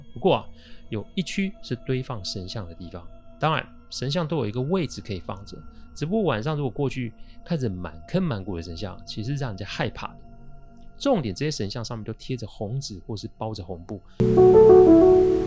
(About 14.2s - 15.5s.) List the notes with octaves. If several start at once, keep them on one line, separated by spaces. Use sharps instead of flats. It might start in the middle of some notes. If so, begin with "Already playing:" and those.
Already playing: B2 F#3 A3
F#4
A4
F#4
E4
F#4